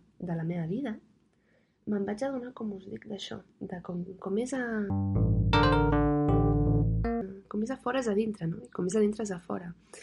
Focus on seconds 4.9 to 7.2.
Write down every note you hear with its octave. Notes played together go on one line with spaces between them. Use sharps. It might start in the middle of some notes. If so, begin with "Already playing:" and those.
Already playing: G2
A1
D3 A#4
C5
A#4
D3
A1 G4
A1
A#3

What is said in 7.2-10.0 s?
com és a fora és a dintre, no? I com és a dintre és a fora.